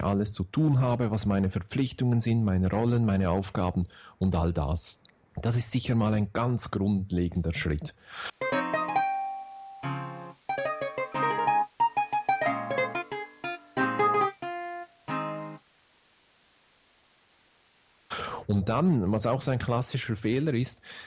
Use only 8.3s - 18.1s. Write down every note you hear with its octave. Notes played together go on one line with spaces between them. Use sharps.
C5
F3 C4 D#4 C#5
D#5
G#5
G5
C#3 F3 C4
G5
C#5
D#5
C#5
C5
C#3 G#3 C4 D#4 C5
A#4
G#4
A#4
G#5
A#5
G#5
G#5
G5
D#5
A#2 G#3 C#4 F5
C#5
C5
F4
G#4
F4
A#2 G#3 C4 D#4 G4
G#4
G#4
G4
F4
D#3 G#3 C4 D#4